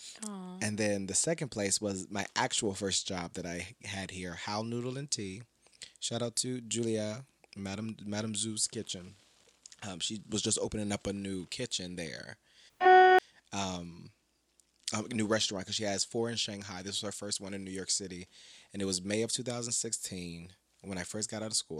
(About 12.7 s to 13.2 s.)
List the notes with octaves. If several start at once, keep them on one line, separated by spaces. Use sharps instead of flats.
F#4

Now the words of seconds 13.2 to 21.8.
um, a new restaurant because she has four in Shanghai. This was her first one in New York City, and it was May of 2016 when I first got out of school.